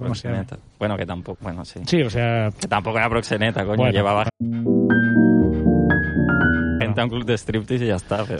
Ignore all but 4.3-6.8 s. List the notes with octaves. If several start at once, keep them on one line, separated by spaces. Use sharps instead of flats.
A#2
G3 B3 E4
A#2 G6
F#3 A#3 D#4
D#2
D3 F3 A#3
D#2 G#6
C#3 F3 A#3 D4
F6
E2 F#6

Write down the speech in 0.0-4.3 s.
Proxeneta. Bueno, que tampoco... Bueno, sí. Sí, o sea, Que tampoco era proxeneta, coño. Bueno, Llevaba bueno.